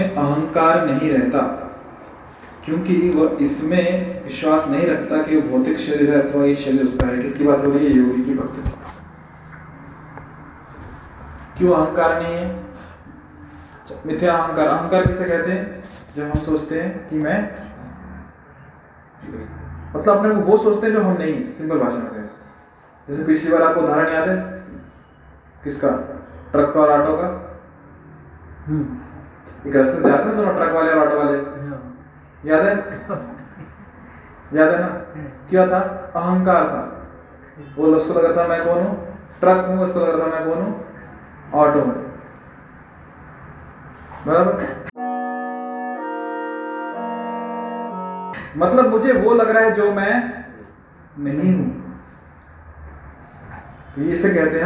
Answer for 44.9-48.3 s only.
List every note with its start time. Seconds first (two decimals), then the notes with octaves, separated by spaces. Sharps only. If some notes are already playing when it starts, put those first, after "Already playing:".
44.95 D#3 F#3 B3
45.93 F3 A#3 D#4 G4 A#4
46.91 G2 D#3 F#3 A#3
47.89 F#2 C#3 F#3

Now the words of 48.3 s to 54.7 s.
मतलब मुझे वो लग रहा है जो मैं नहीं हूँ। तो इसे कहते हैं